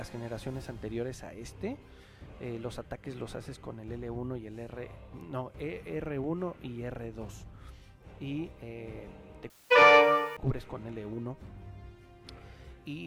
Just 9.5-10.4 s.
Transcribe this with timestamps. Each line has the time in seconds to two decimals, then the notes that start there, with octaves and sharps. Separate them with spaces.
9.70 B4
9.75 D3 A#4 D5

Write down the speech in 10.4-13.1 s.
cubres con L1 y